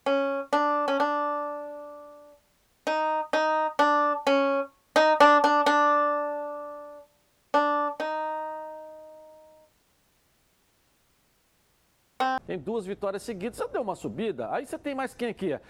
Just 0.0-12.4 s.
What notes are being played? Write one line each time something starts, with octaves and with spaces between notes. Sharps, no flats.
C#4
D4
C#4
D4
D#4
D#4
D4
C#4
D#4
D4
D4
D4
D4
D#4
C4